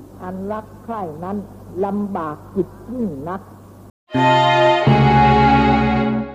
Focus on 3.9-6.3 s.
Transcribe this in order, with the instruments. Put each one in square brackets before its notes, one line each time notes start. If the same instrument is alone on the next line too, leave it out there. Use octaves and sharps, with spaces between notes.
[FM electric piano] C3 [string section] F4 D#5 [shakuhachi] A5
[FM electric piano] C#2 [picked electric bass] C3 A3 [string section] C#4 F#4 G#4 [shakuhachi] G#5